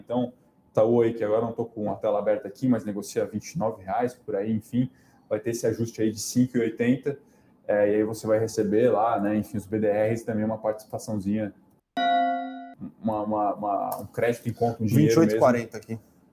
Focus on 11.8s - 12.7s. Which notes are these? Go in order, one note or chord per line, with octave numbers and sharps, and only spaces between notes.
C4 F5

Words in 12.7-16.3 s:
uma, uma, uma, um crédito em conta, um dinheiro 28,40 aqui.